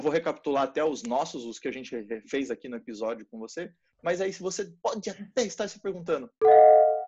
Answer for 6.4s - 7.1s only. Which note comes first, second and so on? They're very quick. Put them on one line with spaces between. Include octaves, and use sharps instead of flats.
A4 F#5 D#5 F5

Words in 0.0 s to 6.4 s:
vou recapitular até os nossos, os que a gente fez aqui no episódio com você. Mas aí você pode até estar se perguntando: